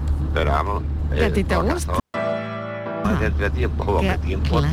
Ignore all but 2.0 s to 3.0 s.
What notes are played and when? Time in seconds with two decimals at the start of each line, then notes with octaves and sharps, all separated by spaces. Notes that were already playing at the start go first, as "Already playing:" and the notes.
2.14 A2 E3 G3 D5 E5
2.85 A2 E3 G3